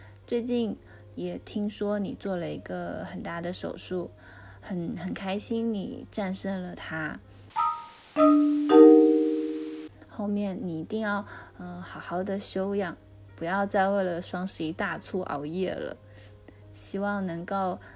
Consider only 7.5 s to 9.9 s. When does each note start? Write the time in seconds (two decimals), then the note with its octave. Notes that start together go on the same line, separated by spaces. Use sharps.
7.56 A5 A#5 D#6 E6
8.16 D4 D#5 D#6 E6
8.69 D#4 G4 A#4 F#5 A5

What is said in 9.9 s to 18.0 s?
后面你一定要嗯好好的休养，不要再为了双十一大促熬夜了。希望能够